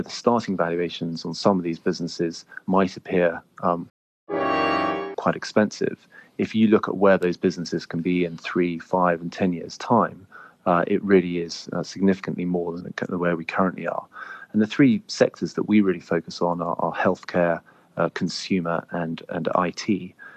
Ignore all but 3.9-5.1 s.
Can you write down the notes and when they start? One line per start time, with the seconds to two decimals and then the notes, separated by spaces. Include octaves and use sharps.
4.31 F#2 A#2 E3 D#4 G4 C#5